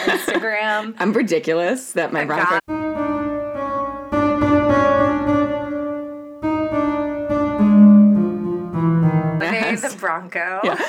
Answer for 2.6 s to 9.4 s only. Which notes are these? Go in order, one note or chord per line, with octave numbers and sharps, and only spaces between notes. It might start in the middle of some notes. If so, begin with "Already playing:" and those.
D#4
D4
C#4
D4
D4
C#4
D4
D4
D#4
D4
D4
G#3
F3
F3
E3
D#3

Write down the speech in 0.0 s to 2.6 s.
Instagram. I'm ridiculous that my Bronco